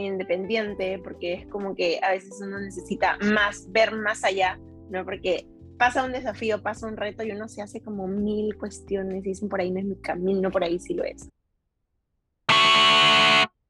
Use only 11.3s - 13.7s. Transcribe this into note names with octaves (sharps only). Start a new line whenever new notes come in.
A3 F#4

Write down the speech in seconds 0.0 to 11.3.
independiente, porque es como que a veces uno necesita más, ver más allá, ¿no? Porque pasa un desafío, pasa un reto y uno se hace como mil cuestiones y dicen por ahí no es mi camino, por ahí sí lo es.